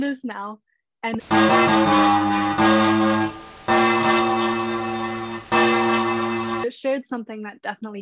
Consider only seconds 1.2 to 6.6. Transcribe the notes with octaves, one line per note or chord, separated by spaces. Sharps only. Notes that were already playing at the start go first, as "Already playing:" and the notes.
G#2
A2
G#2
G2
G#2
A2
A2
A2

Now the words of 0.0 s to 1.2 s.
is now, and